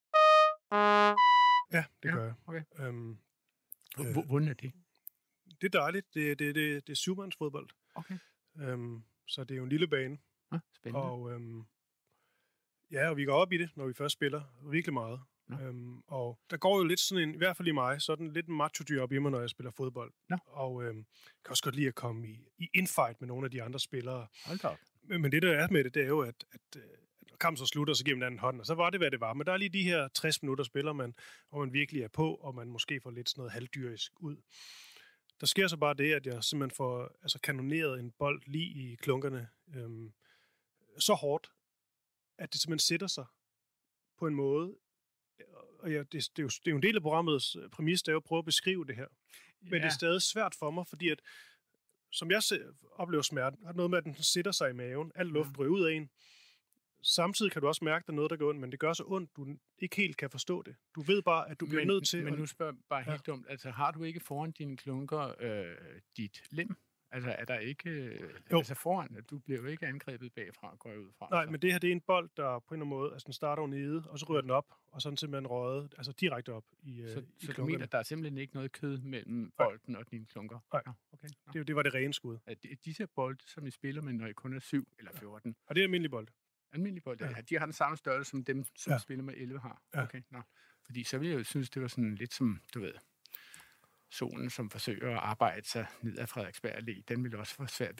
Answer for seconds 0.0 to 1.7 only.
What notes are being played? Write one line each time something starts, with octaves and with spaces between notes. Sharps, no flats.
D#5
G#3
B5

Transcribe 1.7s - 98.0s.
Ja, det ja, gør jeg. Okay. Øhm, Hvordan er det? Det er dejligt. Det, det, det, det er syvmandsfodbold. Okay. Øhm, så det er jo en lille bane. Ah, spændende. Og, øhm, ja, og vi går op i det, når vi først spiller. Virkelig meget. Nå. Øhm, og der går jo lidt sådan en, i hvert fald i mig, sådan lidt en macho op i mig, når jeg spiller fodbold. Nå. Og øhm, kan også godt lide at komme i, i infight med nogle af de andre spillere. Hold da. Men, men det, der er med det, det er jo, at, at, når kampen så slutter, så giver man anden hånd, og så var det, hvad det var. Men der er lige de her 60 minutter, spiller man, hvor man virkelig er på, og man måske får lidt sådan noget halvdyrisk ud. Der sker så bare det, at jeg simpelthen får altså, kanoneret en bold lige i klunkerne øhm, så hårdt, at det simpelthen sætter sig på en måde, og ja, det, det, er jo, det er jo en del af programmets øh, præmis, det er jo at prøve at beskrive det her. Men ja. det er stadig svært for mig, fordi at, som jeg ser, oplever smerten, har noget med, at den sætter sig i maven. Al luft ja. ryger ud af en. Samtidig kan du også mærke, at der er noget, der gør ondt, men det gør så ondt, du ikke helt kan forstå det. Du ved bare, at du bliver men, nødt til... Men nu spørger jeg bare helt ja. dumt. Altså, har du ikke foran dine klunker øh, dit lem? Altså, er der ikke... Øh, jo. Altså foran, du bliver jo ikke angrebet bagfra, går jeg ud fra. Nej, så. men det her, det er en bold, der på en eller anden måde... Altså, den starter nede, og så ryger den op, og så den simpelthen røget, altså direkte op i Så, øh, i så du mener, at der er simpelthen ikke noget kød mellem bolden og dine klunker? Nej. Nå, okay. Nå. Det, det var det rene skud. Er det, disse bolde, som I spiller med, når I kun er 7 eller 14? Og det er almindelig bold. Almindelige bolde, ja. ja. De har den samme størrelse, som dem, som Ja. spiller med 11 har? Ja. Okay, nå. Fordi så ville jeg jo synes, det var sådan lidt som, du ved, solen, som forsøger at arbejde sig ned ad Frederiksberg Allé, den ville også få svært